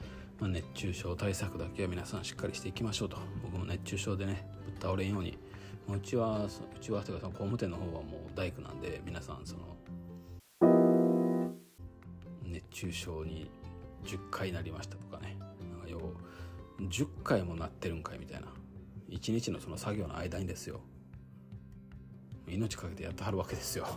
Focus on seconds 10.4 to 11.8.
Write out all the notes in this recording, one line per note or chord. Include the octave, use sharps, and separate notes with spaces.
F3 B3 E4 G4 A#4 D#5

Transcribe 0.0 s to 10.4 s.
まあ、熱中症対策だけは皆さんしっかりしていきましょうと。僕も熱中症でねぶっ倒れんようにもううちはうちはというか工務店の方はもう大工なんで皆さんその